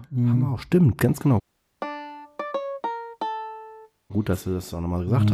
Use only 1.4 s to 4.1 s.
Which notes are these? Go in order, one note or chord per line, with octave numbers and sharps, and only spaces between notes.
D4
D5
C#5
A#4
A4